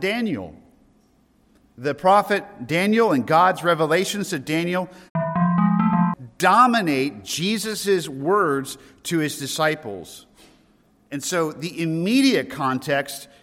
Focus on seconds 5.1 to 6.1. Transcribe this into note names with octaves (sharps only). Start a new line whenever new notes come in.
E3
F3
G#3
A3
F3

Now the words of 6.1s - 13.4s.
dominate Jesus' words to his disciples. And so the immediate context